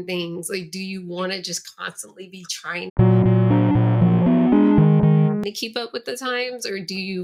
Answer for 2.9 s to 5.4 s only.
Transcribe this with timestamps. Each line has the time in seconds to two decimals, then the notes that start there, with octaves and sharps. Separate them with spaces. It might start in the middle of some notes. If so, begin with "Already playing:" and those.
2.99 A#2 F#3
3.25 A#2
3.50 D4
3.75 A#2
4.01 F3
4.26 B3
4.52 G#3 D4
4.78 D#3
5.03 D#3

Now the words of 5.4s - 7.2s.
to keep up with the times, or do you